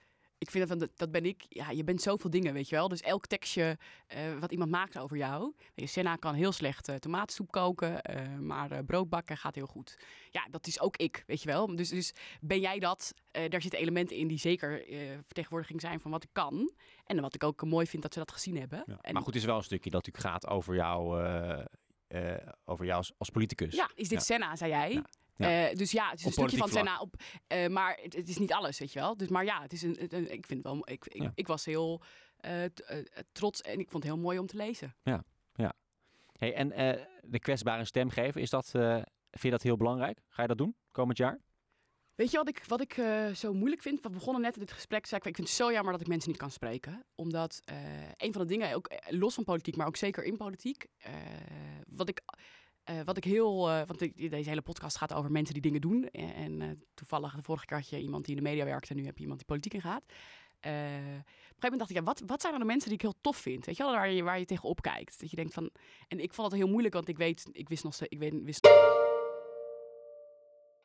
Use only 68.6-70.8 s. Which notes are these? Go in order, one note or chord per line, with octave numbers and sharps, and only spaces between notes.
A#4 D5 F5